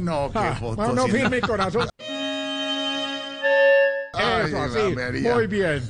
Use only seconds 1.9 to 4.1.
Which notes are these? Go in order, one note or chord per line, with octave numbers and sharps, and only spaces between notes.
C#4 D#5
C#5 A5